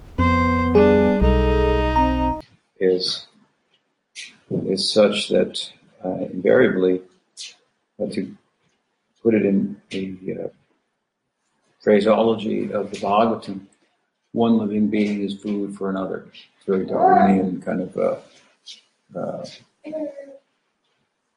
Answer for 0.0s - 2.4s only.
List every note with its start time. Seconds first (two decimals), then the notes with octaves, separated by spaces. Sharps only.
0.19 F2 B3 C5
0.75 G3 D4 G#4
1.22 B1 D#4 A4
1.96 C4 A#5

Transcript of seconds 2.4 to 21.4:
is is such that uh, invariably, uh, to put it in the uh, phraseology of the Bhagavatam, one living being is food for another. It's very Darwinian kind of uh, uh,